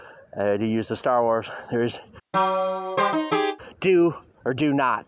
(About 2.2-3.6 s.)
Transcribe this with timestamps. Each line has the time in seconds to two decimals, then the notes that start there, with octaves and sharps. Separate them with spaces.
2.34 F#3
2.97 G3 G4 C5
3.13 D#4
3.31 G4 G#4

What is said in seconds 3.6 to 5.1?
do or do not.